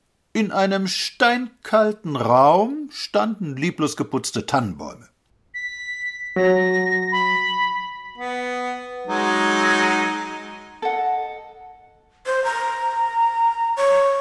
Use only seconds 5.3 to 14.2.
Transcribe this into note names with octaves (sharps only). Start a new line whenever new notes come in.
B6
F#3 A#6
B5
B3
F#3 G#3 D#4
A4 D#5 F#5
C5
A#5
C#5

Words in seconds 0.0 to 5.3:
In einem steinkalten Raum standen lieblos geputzte Tannenbäume.